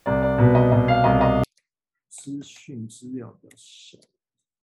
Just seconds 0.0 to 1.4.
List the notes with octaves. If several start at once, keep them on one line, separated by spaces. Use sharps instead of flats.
C2 D5
D5
B2 B4
D#5
B2 D#5
F5
C2 D#5
D#5